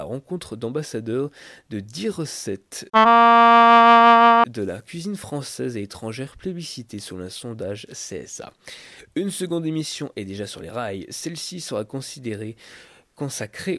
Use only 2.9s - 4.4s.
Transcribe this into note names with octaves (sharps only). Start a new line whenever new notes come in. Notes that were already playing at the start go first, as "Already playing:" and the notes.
A3
A#3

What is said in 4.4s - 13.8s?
de la cuisine française et étrangère plébiscitées sur un sondage CSA. Une seconde émission est déjà sur les rails, celle-ci sera considérée consacrée